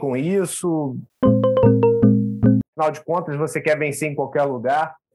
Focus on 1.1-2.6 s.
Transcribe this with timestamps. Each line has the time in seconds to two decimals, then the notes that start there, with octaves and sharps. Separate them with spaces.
1.23 A#2 G#3 C4 C5
1.44 C5
1.57 C5
1.63 A#2 G#3 C4 A#4
1.83 A#4
2.02 A#2 G#3 C4
2.43 A#2 G#3 C4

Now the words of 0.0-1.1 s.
com isso?